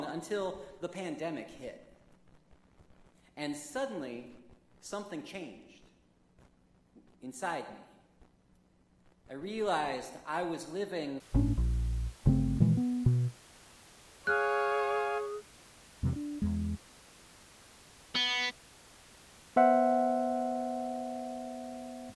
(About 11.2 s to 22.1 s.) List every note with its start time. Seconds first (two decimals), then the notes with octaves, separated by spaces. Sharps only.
11.34 G1 A2 C#4 D4
11.57 A#1
12.26 G1 C#3 A3 C4
12.60 A#2 D#3 E3 G#3
12.77 B3
13.06 B2
14.27 G#4 C#5 F5 G#5 F6 F#6
16.03 E2 G2 C3 E3
16.16 D4
16.42 E2 G#3
18.15 B3
19.56 B3 C5 E5 F#5